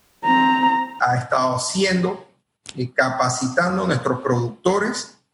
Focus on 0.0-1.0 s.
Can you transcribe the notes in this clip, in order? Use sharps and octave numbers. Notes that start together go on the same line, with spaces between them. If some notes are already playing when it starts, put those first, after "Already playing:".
C4 A#5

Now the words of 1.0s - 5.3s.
ha estado haciendo, eh, capacitando a nuestros productores